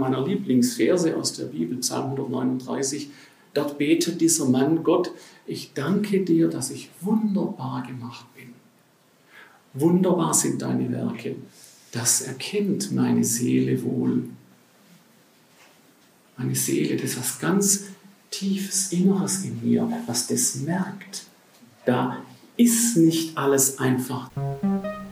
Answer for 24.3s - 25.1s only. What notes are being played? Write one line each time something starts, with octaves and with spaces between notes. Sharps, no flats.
C#3
G3
D#5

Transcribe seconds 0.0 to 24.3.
meiner Lieblingsverse aus der Bibel, Psalm 139. Dort betet dieser Mann, Gott, ich danke dir, dass ich wunderbar gemacht bin. Wunderbar sind deine Werke. Das erkennt meine Seele wohl. Meine Seele, das ist was ganz tiefes Inneres in mir, was das merkt. Da ist nicht alles einfach